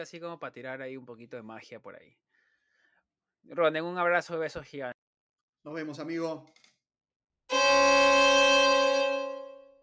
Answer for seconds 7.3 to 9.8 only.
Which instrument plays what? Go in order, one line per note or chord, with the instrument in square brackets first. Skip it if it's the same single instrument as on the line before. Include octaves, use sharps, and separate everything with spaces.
[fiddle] C#4 C5